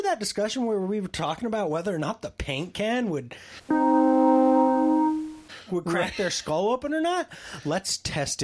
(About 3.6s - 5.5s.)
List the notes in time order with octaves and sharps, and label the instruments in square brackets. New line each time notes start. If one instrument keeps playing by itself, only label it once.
[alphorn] C4 [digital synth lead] D#4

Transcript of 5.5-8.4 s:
would crack their skull open or not? Let's test